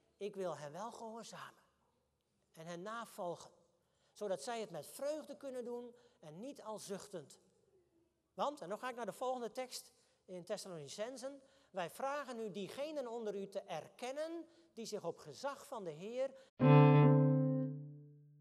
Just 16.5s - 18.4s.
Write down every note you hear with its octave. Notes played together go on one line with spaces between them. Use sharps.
D3 C4
C4